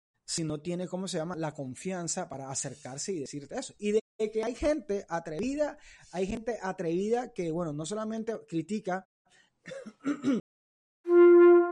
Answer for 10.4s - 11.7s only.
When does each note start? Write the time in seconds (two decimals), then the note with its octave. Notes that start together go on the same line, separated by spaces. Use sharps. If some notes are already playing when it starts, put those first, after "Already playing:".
11.06 F4